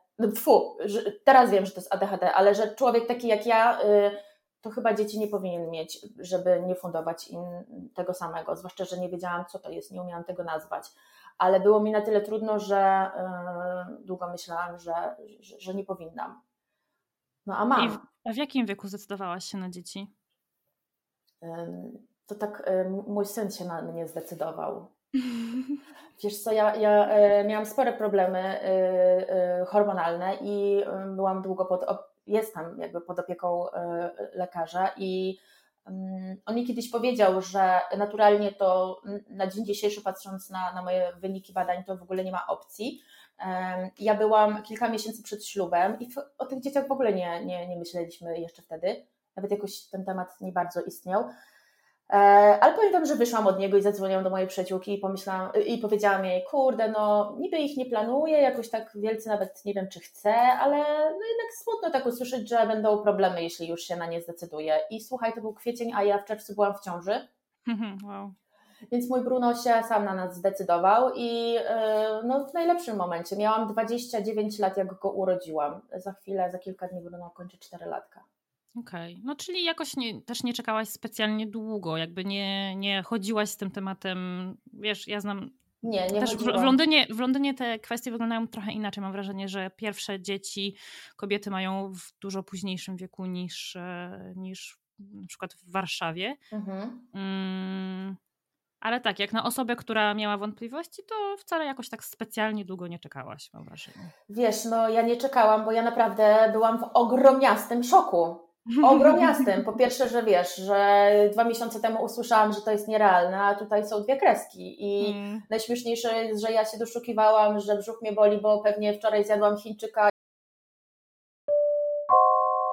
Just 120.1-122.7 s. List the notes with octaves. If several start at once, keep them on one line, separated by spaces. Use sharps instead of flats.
D5
C5 D#5 F#5 C6 C#6